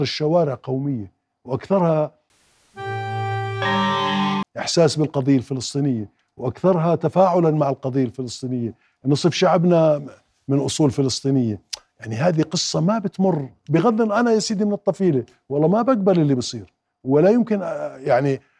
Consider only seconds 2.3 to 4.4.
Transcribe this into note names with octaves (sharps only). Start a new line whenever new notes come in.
A2 G4 G5
D3 G3 C#5 A#5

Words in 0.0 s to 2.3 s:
الشوارع قومية وأكثرها